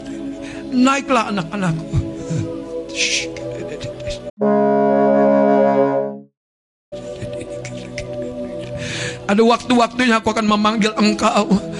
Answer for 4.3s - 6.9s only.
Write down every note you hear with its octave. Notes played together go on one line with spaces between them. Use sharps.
C#3 G#3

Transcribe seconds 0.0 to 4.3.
Naiklah anak-anakku.